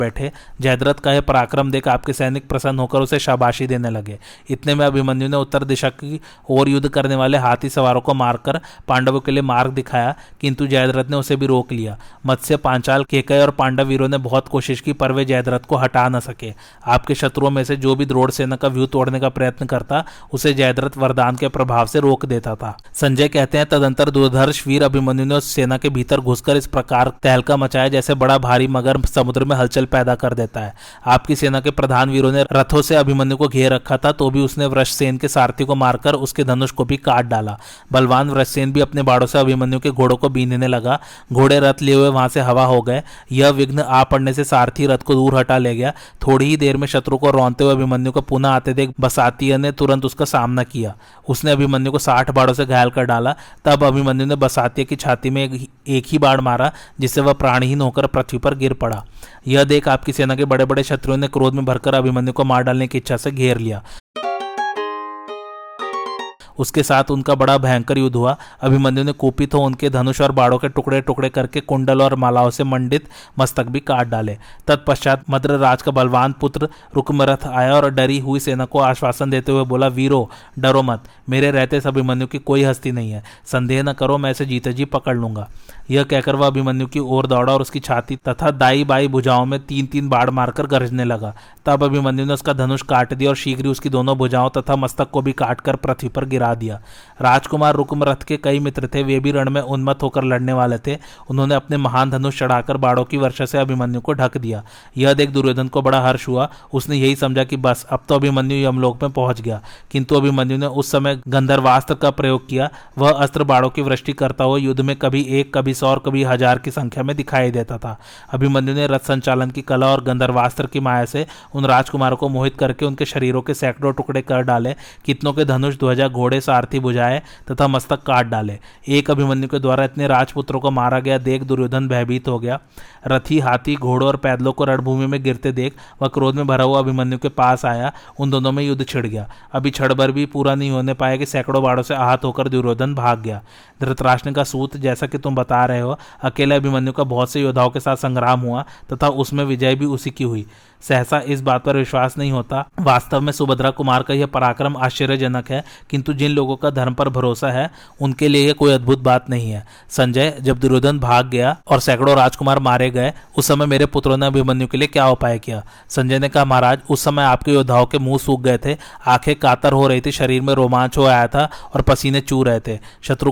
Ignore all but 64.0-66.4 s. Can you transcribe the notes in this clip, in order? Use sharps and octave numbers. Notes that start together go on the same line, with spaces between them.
D#5
G4 C#5 F5
G5
G#5
D#4 G#4 C5 C6
G#4 D#5
G4 A#4 C#5 D#6
C#6
C6
A#5